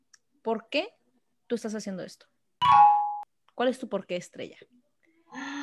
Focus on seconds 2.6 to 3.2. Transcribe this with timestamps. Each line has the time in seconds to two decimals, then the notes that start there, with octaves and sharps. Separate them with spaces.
2.62 B5
2.65 C#6
2.68 A5
2.72 G#5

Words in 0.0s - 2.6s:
¿por qué tú estás haciendo esto?